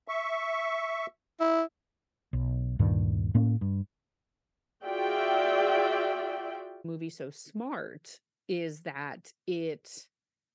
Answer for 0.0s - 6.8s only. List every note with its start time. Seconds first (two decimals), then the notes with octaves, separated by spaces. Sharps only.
0.08 E5 C#6
1.40 E4
2.33 B1
2.79 D2 G2 A#2 D#3
3.35 A2 A#3 C#4
3.61 G2
4.84 F4 F#4 G#4 D5 E5 G5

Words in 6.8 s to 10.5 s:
movie so smart is that it